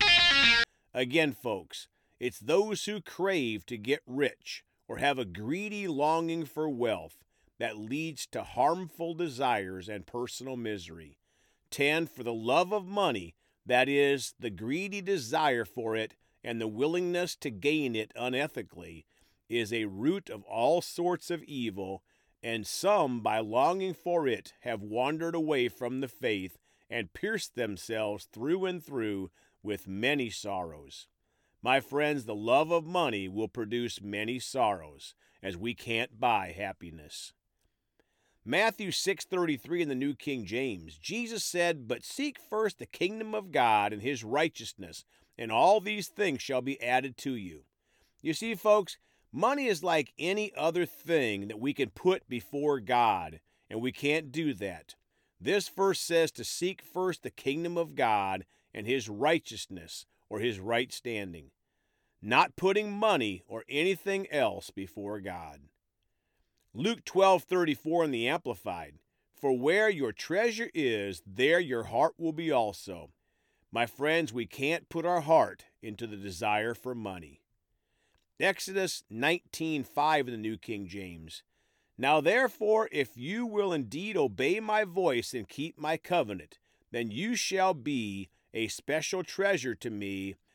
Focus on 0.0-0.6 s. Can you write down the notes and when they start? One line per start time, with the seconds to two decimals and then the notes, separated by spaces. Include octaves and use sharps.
0.02 G#4
0.08 F4
0.20 F4
0.31 C#4
0.43 A#3